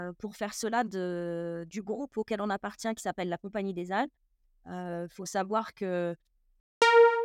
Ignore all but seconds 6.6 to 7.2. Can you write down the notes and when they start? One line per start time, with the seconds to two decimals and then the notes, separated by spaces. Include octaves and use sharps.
6.82 A#4